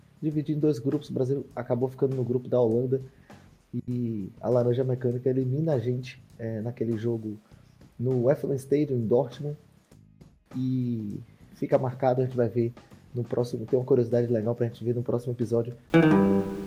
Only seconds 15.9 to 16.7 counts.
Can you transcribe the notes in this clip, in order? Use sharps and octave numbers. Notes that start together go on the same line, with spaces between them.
E3
D#3
G2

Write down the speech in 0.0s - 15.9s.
dividindo em dois grupos, o Brasil acabou ficando no grupo da Holanda. E a Laranja Mecânica elimina a gente é, naquele jogo no Wembley Stadium em Dortmund e fica marcado, a gente vai ver no próximo, tem uma curiosidade legal pra gente ver no próximo episódio,